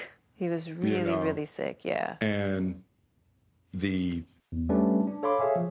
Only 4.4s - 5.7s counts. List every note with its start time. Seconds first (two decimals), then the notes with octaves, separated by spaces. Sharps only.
4.52 E2
4.69 G3 A3 C#4 D4 B4
5.07 D4
5.23 A4 C#5 F5 B5 C6 D6
5.39 G#4 A4 C#5 E5 F5 G#5
5.56 F3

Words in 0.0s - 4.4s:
sick. He was really, know. really sick. Yeah. and the